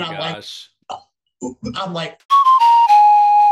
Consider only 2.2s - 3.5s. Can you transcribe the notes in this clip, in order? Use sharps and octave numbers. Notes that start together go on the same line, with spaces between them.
C#6
C6
A#5
G#5